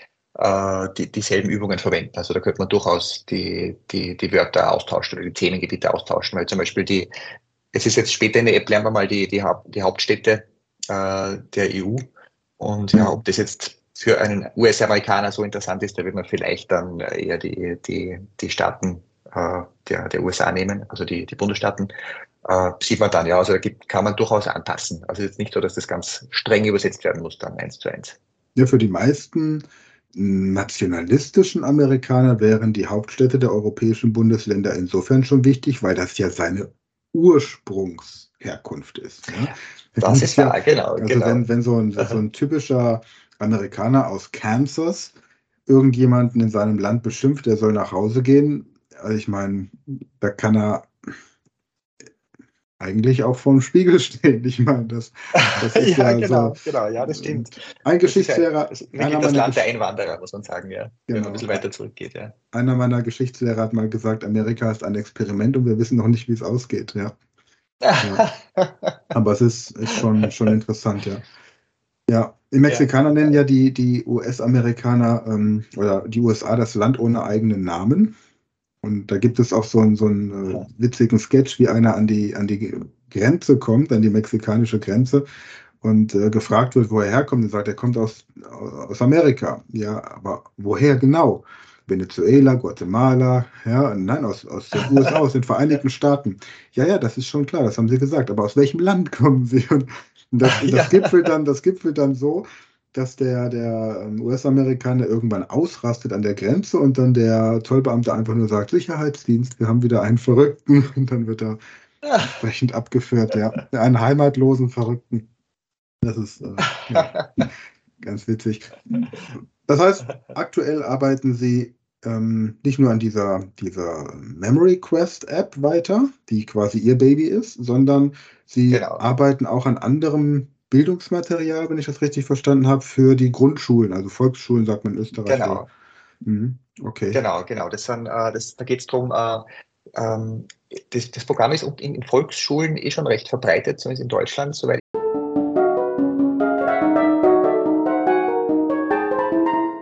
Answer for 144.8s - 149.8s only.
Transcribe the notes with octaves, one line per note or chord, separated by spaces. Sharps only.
A4
D4
D4
F#4 D#5 F5
B4
C#4
C#4
G#4 D#5 F5
C#5 F5
E5 F#5
D#4
D5 E5
D#4
F#4 C#5 D#5
A4 D5 E5
D#4
C5 E5 F#5
F#4 F#5 G#5
A#4
D#4
C#5
G#4 G5 A5
C5
A5 B5
E4
A#5 C6
E4